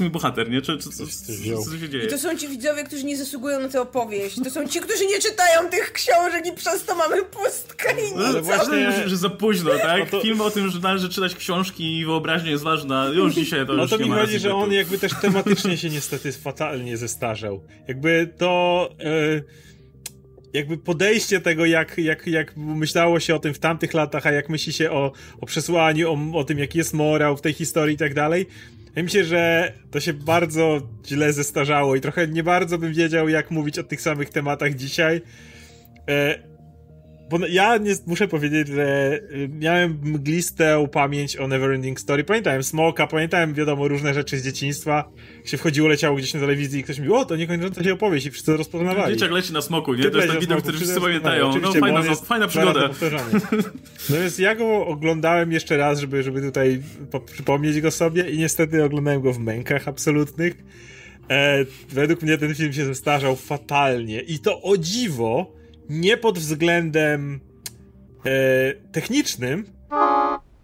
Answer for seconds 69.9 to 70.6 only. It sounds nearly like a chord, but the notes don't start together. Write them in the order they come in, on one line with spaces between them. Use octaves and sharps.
D4 G#4 F4 C#4